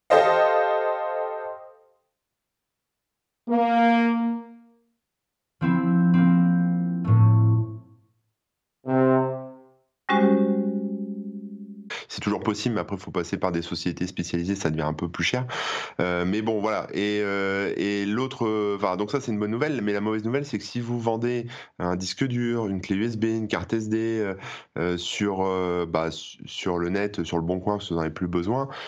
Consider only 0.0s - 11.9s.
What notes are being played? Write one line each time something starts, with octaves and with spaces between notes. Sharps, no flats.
G4 A4 C5 D#5 F5
A#3
F3 C4 E4
A#3 C4
A2 A3
C3
G3 G#3 C#4 F#4 G4 C5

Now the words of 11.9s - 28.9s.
C'est toujours possible, mais après il faut passer par des sociétés spécialisées, ça devient un peu plus cher. mais bon, voilà. Et, et l'autre, enfin donc ça c'est une bonne nouvelle. Mais la mauvaise nouvelle, c'est que si vous vendez un disque dur, une clé USB, une carte SD sur bah, sur le net, sur le bon coin vous n'en avez plus besoin,